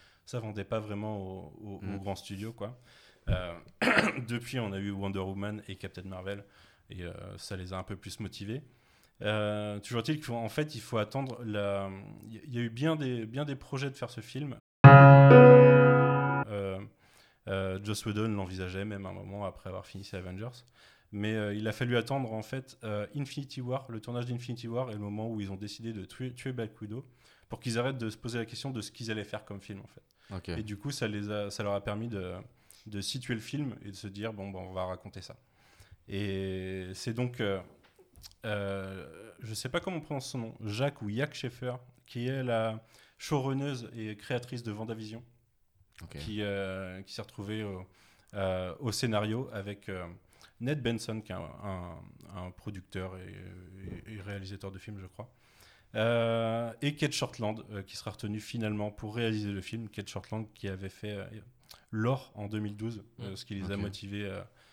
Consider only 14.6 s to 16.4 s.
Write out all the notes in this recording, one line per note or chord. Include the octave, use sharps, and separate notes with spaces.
C#3
B3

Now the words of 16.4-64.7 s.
Euh, euh, Joss Whedon l'envisageait même un moment après avoir fini ses Avengers. Mais euh, il a fallu attendre en fait euh, Infinity War, le tournage d'Infinity War, et le moment où ils ont décidé de tuer, tuer Black Widow, pour qu'ils arrêtent de se poser la question de ce qu'ils allaient faire comme film en fait. Et du coup, ça, les a, ça leur a permis de, de situer le film et de se dire bon, ben, on va raconter ça. Et c'est donc, euh, je sais pas comment on prononce son nom, Jacques ou Jack Schaeffer, qui est la showrunneuse et créatrice de Vendavision, Ok. qui, euh, qui s'est retrouvée au, euh, au scénario avec Ned Benson, qui est un, un- un producteur et, et- et réalisateur de films, je crois. Et Kate Shortland, qui sera retenu finalement pour réaliser le film. Kate Shortland qui avait fait L'Or en 2012, euh, ce qui les a motivés à,